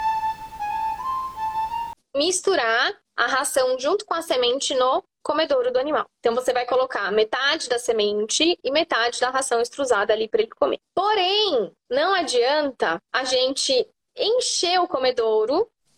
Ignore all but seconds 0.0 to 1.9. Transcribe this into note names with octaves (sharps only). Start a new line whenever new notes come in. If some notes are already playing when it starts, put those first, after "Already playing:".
Already playing: A5
G#5
A5
B5
C6
A5
A5
A#5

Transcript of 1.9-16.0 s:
misturar a ração junto com a semente no comedouro do animal. Então você vai colocar metade da semente e metade da ração extrusada ali para ele comer. Porém, não adianta a gente encher o comedouro